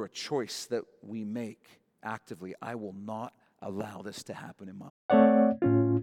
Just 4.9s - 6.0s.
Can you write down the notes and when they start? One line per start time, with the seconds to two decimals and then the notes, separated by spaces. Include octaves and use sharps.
5.10 A3 C4 C#5 D5 F#5
5.62 A2 C#4 F4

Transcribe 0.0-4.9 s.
a choice that we make actively. I will not allow this to happen in my